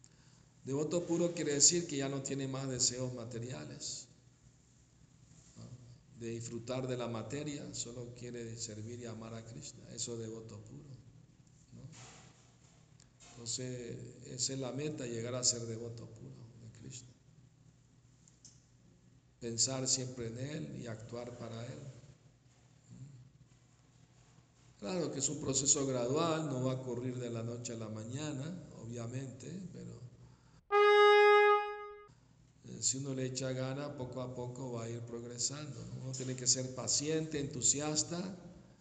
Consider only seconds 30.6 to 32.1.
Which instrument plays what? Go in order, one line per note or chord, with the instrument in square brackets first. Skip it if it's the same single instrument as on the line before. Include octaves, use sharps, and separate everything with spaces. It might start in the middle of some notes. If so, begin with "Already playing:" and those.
[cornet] G#4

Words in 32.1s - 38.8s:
eh, si uno le echa gana, poco a poco va a ir progresando. Uno tiene que ser paciente, entusiasta